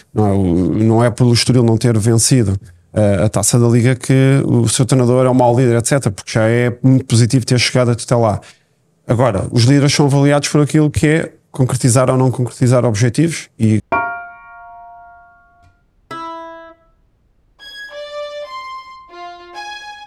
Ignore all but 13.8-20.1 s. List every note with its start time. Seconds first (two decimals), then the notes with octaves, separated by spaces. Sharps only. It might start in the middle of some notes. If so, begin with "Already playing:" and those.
13.92 F5 A#5 C#6 F6 D7
16.11 E4
17.61 G#6
17.93 D5
18.47 C6
19.10 F4
19.54 G#5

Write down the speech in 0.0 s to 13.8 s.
não é, não é pelo Estoril não ter vencido eh, a taça da liga que o seu treinador é um mau líder, etc., porque já é muito positivo ter chegado até lá. Agora, os líderes são avaliados por aquilo que é concretizar ou não concretizar objetivos e